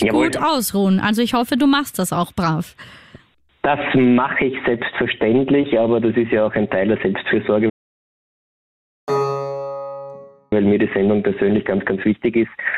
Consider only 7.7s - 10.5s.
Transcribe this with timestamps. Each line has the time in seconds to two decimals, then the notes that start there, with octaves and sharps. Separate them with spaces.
9.08 C#3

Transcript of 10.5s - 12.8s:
weil mir die Sendung persönlich ganz, ganz wichtig ist